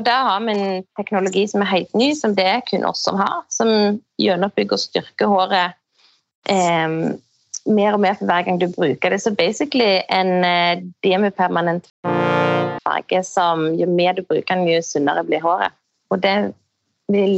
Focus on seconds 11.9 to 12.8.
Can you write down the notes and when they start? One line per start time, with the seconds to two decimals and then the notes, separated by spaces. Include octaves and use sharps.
12.05 A#2 D3 F3